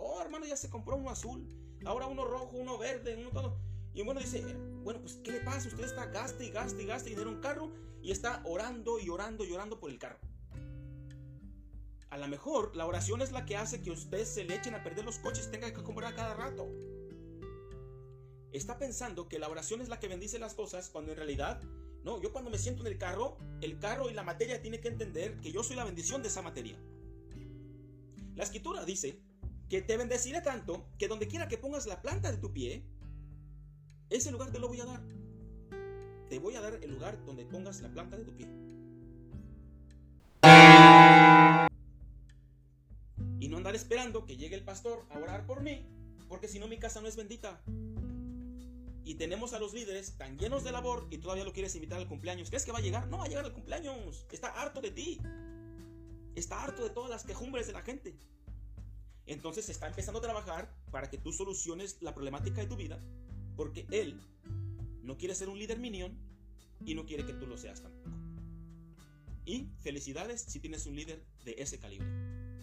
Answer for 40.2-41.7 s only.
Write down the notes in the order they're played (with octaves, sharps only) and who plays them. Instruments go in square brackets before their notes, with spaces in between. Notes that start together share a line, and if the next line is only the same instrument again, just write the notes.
[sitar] D#3 E3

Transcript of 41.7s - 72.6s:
Y no andar esperando que llegue el pastor a orar por mí, porque si no mi casa no es bendita. Y tenemos a los líderes tan llenos de labor y todavía lo quieres invitar al cumpleaños. ¿Crees que va a llegar? No va a llegar al cumpleaños. Está harto de ti. Está harto de todas las quejumbres de la gente. Entonces está empezando a trabajar para que tú soluciones la problemática de tu vida, porque él no quiere ser un líder minion y no quiere que tú lo seas tampoco. Y felicidades si tienes un líder de ese calibre.